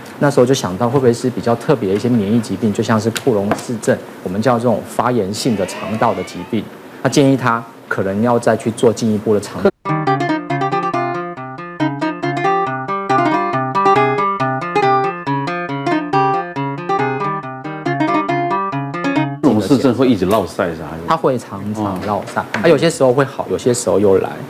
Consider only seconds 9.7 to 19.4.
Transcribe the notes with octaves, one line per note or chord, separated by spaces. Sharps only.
D#3 G3
C#3 G4
F4
F3 D#4
C#3 F4
G4
F3 G4
G4
C3 F4
F3
C3
F3
C#3 D#4
F3 D#4
C#3 F4
F4
F3 G4
C3
G3
C3 G4
F4
D#4
G3 F4
C3
G3
G4
C3 G#4
G3
C3
F3
G#4
C3 G4
F3
C#3
F3
C#3
F4
F3 D#4
C#3 G4
F3
C#3
F3
G4
C3 G#4
D#3 G3
C3
D#3 G3
C#3 F4
D#4
G3 F4
D#4
C#3 F4
G3
C#3
F3
C#4
C#3 D#4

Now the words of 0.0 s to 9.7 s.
那时候就想到会不会是比较特别的一些免疫疾病，就像是库隆氏症，我们叫这种发炎性的肠道的疾病，那建议他。可能要再去做进一步的肠镜的。